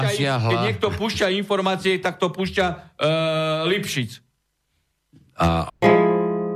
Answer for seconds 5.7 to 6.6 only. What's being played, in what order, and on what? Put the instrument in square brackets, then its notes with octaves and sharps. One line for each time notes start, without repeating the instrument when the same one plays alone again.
[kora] F3 G#3 E4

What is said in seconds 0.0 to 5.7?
zasiahla... keď niekto púšťa informácie, tak to púšťa uh, Lipšic. A,